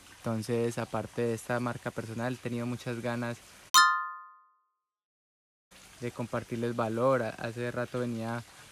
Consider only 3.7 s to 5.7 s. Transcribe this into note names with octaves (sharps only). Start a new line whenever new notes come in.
C6 D#6 F6 A6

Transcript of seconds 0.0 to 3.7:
Entonces, aparte de esta marca personal, he tenido muchas ganas